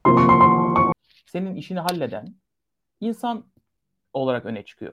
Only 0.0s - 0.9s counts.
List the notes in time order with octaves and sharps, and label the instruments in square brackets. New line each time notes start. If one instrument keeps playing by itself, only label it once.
[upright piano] C3 F3 A#3 C6
C#6
C6
C6
C#6